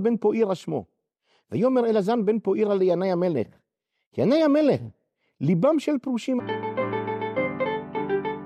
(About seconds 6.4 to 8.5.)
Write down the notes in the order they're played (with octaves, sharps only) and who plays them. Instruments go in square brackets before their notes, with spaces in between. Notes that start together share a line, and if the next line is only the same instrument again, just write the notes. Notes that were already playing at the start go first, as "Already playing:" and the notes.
Already playing: [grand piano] A2 G3 D4
[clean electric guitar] A4
A4
[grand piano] A2 G3 D4 [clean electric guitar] C5
[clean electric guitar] A4
A4
A4
[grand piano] E2 D3 G3 D4 [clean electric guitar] C5
[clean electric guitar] C5
A4
[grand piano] E2 D3 G3 D4 [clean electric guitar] A4
[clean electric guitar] G4
A4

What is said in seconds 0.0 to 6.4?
בן פואירה שמו. ויאמר אלעזר בן פואירה לינאי המלך, ינאי המלך, ליבם של פרושים